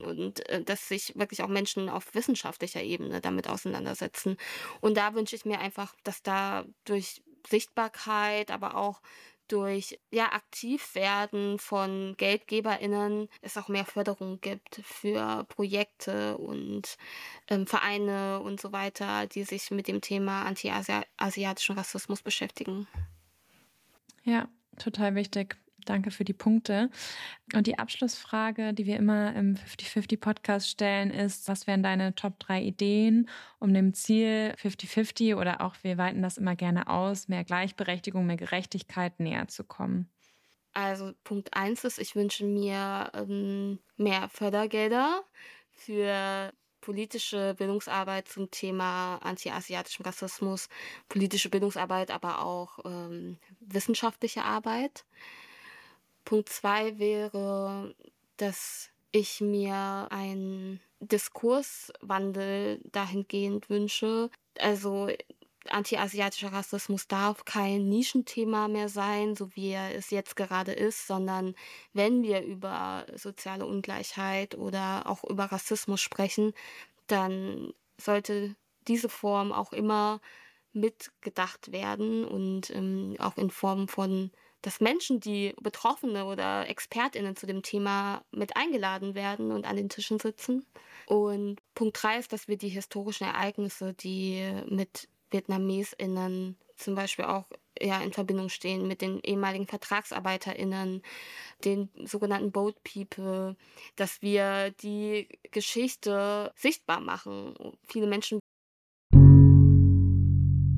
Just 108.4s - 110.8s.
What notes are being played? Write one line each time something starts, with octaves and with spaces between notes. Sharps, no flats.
F#1 C#3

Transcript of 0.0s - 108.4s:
und äh, dass sich wirklich auch Menschen auf wissenschaftlicher Ebene damit auseinandersetzen. Und da wünsche ich mir einfach, dass da durch Sichtbarkeit, aber auch durch ja aktiv werden von Geldgeberinnen es auch mehr Förderung gibt für Projekte und ähm, Vereine und so weiter, die sich mit dem Thema anti-asiatischen Rassismus beschäftigen. Ja, total wichtig. Danke für die Punkte. Und die Abschlussfrage, die wir immer im 50-50 Podcast stellen, ist, was wären deine Top 3 Ideen, um dem Ziel 50-50 oder auch wir weiten das immer gerne aus, mehr Gleichberechtigung, mehr Gerechtigkeit näher zu kommen? Also Punkt 1 ist, ich wünsche mir ähm, mehr Fördergelder für politische Bildungsarbeit zum Thema anti-asiatischem Rassismus, politische Bildungsarbeit, aber auch ähm, wissenschaftliche Arbeit. Punkt zwei wäre, dass ich mir einen Diskurswandel dahingehend wünsche. Also anti-asiatischer Rassismus darf kein Nischenthema mehr sein, so wie er es jetzt gerade ist, sondern wenn wir über soziale Ungleichheit oder auch über Rassismus sprechen, dann sollte diese Form auch immer mitgedacht werden und ähm, auch in Form von dass Menschen, die Betroffene oder ExpertInnen zu dem Thema mit eingeladen werden und an den Tischen sitzen. Und Punkt drei ist, dass wir die historischen Ereignisse, die mit VietnamesInnen zum Beispiel auch ja, in Verbindung stehen mit den ehemaligen VertragsarbeiterInnen, den sogenannten Boat People, dass wir die Geschichte sichtbar machen. Viele Menschen